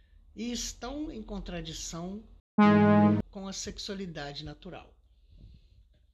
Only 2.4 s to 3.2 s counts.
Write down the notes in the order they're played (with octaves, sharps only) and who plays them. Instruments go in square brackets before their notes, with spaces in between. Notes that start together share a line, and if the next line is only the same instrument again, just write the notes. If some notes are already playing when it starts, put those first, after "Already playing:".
[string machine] G#2 E3 A3 D#4 [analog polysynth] G#3